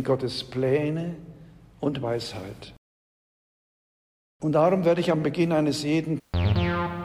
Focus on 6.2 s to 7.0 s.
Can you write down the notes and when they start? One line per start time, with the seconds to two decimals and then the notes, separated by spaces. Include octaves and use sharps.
6.34 F2
6.45 G#2
6.56 F3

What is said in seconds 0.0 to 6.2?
Gottes Pläne und Weisheit. Und darum werde ich am Beginn eines jeden